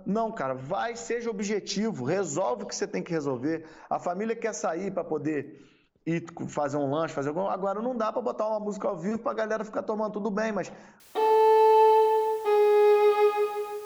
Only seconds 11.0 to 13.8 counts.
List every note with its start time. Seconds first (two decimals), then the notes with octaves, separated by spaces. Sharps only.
11.15 A4
12.45 G#4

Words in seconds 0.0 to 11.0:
Não, cara, vai, seja objetivo, resolve o que você tem que resolver. A família quer sair para poder ir fazer um lanche, fazer alguma Agora não dá para botar uma música ao vivo para a galera ficar tomando tudo bem, mas